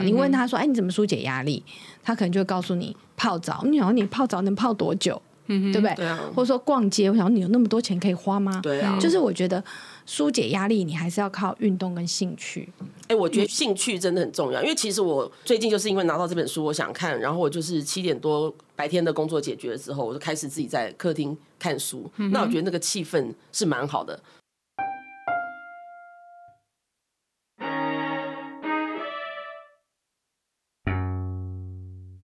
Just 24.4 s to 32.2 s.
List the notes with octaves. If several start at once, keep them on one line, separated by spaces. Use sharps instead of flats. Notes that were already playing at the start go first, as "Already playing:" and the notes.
G5
F5
D#3 C#4 A#5
D#4 G#4
D5 E5
F#2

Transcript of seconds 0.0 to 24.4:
你问他说：“哎，你怎么疏解压力？”他可能就会告诉你。泡澡，你想你泡澡能泡多久？嗯，对不对？对啊。或者说逛街，我想你有那么多钱可以花吗？对啊。就是我觉得疏解压力，你还是要靠运动跟兴趣。哎，我觉得兴趣真的很重要，因为其实我最近就是因为拿到这本书，我想看，然后我就是七点多白天的工作解决了之后，我就开始自己在客厅看书。嗯。那我觉得那个气氛是蛮好的，